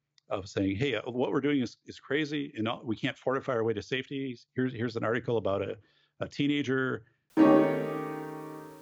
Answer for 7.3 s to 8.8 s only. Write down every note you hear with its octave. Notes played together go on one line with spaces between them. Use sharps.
D#3 A3 C#4 D#4 G4 C#5